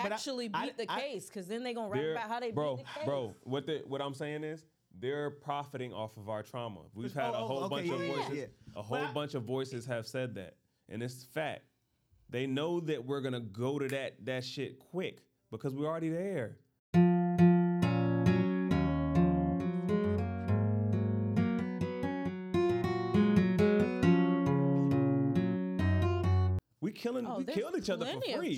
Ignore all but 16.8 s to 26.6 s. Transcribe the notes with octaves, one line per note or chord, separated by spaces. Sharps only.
F3
F3
A#2 C#4
F#3 C#4
D#2 C#4
F3
F#3
G#3
F#2
A#3
G#2
F#3
F#3 A#3
B3
F#3 B3
C#4
F#3
F4
A#2
F#4
F#3 G#3
F#3
F#3 G#3
B3
F3 C#4
C#3
A#2
F#3
F#2 D#4
F4
F#2 F#4